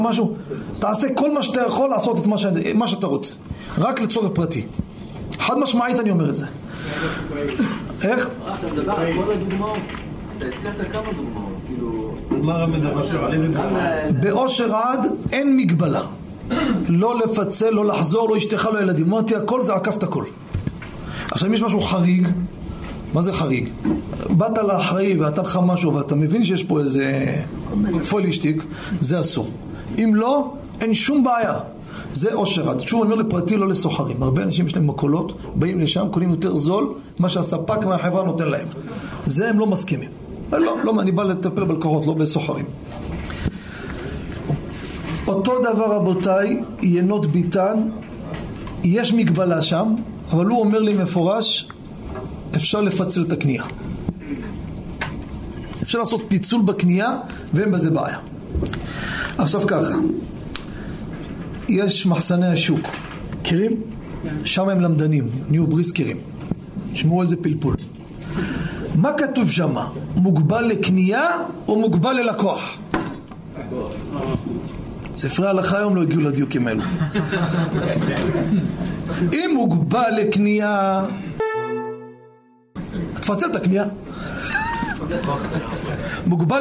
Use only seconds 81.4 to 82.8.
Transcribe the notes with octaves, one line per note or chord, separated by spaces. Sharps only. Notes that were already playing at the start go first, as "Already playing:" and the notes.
Already playing: A4
B2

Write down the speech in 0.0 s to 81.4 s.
משהו? תעשה כל מה שאתה יכול לעשות את מה שאתה רוצה רק לצורך פרטי חד משמעית אני אומר את זה איך? אתה מדבר על כל הדוגמאות. אתה הזכרת כמה דוגמאות, כאילו... באושר עד אין מגבלה. לא לפצל, לא לחזור, לא אשתך, לא ילדים. אמרתי הכל זה עקף את הכל. עכשיו אם יש משהו חריג, מה זה חריג? באת לאחראי ואתה לך משהו ואתה מבין שיש פה איזה פוילישטיק, זה אסור. אם לא, אין שום בעיה. זה עושר עד. שוב אני אומר לפרטי, לא לסוחרים. הרבה אנשים יש להם מכולות, באים לשם, קונים יותר זול, מה שהספק מהחברה נותן להם. זה הם לא מסכימים. לא, לא, אני בא לטפל בלקוחות, לא בסוחרים. אותו דבר רבותיי, ינות ביטן, יש מגבלה שם, אבל הוא אומר לי מפורש, אפשר לפצל את הקנייה. אפשר לעשות פיצול בקנייה ואין בזה בעיה. עכשיו ככה, יש מחסני השוק, מכירים? שם הם למדנים, נהיו בריסקרים. שמעו איזה פלפול. מה כתוב שם? מוגבל לקנייה או מוגבל ללקוח? ספרי ההלכה היום לא הגיעו לדיוקים האלו. אם מוגבל לקנייה,